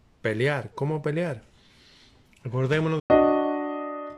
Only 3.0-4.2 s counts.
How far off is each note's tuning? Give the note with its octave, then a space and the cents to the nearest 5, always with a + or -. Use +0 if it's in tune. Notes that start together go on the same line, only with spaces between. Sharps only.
D4 +0 F#4 +0 D#5 +0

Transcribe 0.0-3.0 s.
pelear, ¿cómo pelear? Recordémonos